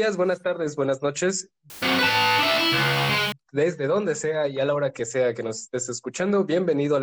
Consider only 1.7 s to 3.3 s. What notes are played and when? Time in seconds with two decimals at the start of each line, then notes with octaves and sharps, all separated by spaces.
1.83 C3 F#3
1.99 B4 A5
2.39 D4 E5
2.58 E4
2.72 C#2
3.09 G#3